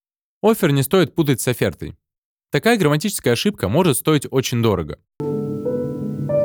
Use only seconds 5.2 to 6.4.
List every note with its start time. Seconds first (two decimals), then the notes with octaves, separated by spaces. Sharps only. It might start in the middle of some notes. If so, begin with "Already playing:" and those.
Already playing: D3 B3 A4
5.31 G#3
5.48 D3
5.65 B3 B4
5.84 D3
6.01 G#3
6.18 D3
6.29 D5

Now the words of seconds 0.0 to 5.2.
Оффер не стоит путать с офертой. Такая грамматическая ошибка может стоить очень дорого.